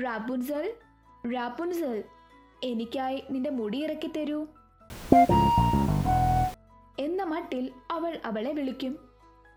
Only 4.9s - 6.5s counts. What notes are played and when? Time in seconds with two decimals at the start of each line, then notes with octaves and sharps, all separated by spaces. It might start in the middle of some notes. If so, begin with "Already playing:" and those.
5.12 C4 F5
5.29 C#2 A2 F3 A#5
5.57 A#1
5.73 C#2
5.88 G1
6.05 E1 F#5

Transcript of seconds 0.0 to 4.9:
റാപ്പുൻസൽ റാപ്പുൻസൽ എനിക്കായി നിന്റെ മുടി ഇറക്കി തരൂ